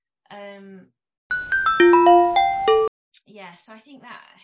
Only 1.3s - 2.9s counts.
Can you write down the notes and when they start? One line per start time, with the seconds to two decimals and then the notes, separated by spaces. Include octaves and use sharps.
1.31 F#6
1.52 G6
1.66 E6
1.80 F4
1.93 B5
2.06 F5
2.36 G5
2.68 A4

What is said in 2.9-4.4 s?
yeah so i think that